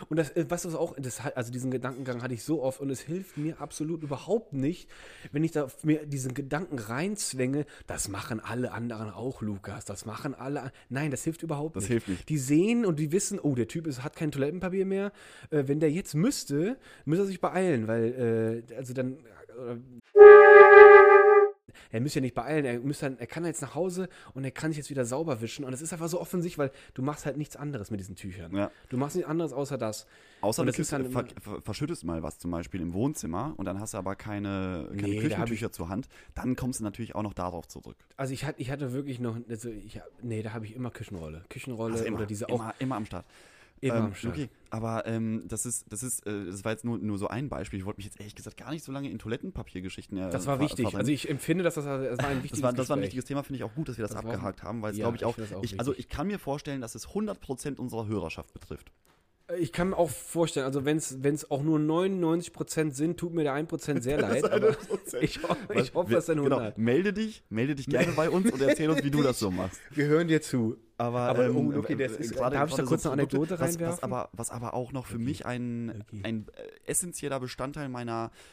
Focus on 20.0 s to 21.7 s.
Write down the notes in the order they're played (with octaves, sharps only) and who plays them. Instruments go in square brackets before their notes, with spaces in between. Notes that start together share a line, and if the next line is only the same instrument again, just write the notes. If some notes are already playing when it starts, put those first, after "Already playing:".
[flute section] G4 G#4 D5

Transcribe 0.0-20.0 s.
Und das, äh, was du auch, das, also diesen Gedankengang hatte ich so oft und es hilft mir absolut überhaupt nicht, wenn ich da mir diesen Gedanken reinzwänge, das machen alle anderen auch, Lukas, das machen alle, nein, das hilft überhaupt Das nicht. hilft nicht. Die sehen und die wissen, oh, der Typ ist, hat kein Toilettenpapier mehr, äh, wenn der jetzt müsste, müsste er sich beeilen, weil, äh, also dann, äh,